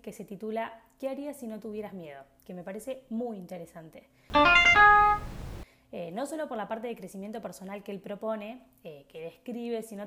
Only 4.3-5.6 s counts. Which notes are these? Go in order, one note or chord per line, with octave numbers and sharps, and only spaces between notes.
D4
F4
F5
F5
G#4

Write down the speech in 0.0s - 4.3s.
que se titula ¿Qué harías si no tuvieras miedo? que me parece muy interesante.